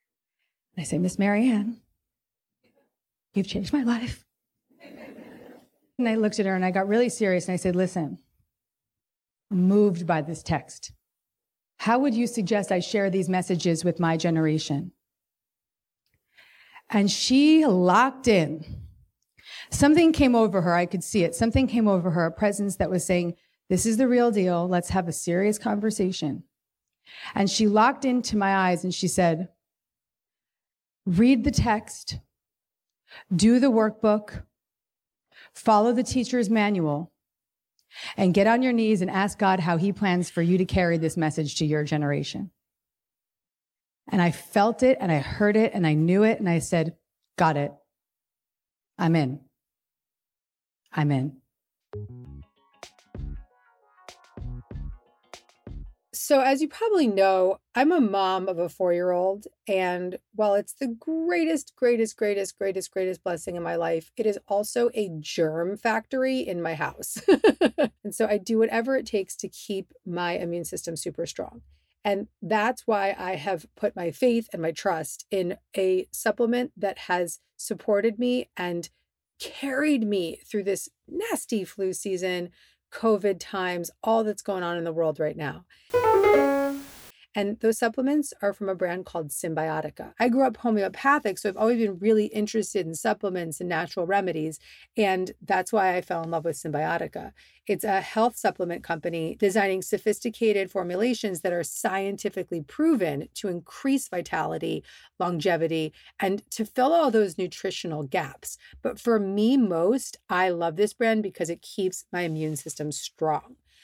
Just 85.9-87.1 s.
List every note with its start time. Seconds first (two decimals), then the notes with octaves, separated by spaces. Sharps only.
85.94 B4
86.04 A4
86.14 G4
86.23 G#4
86.33 C#4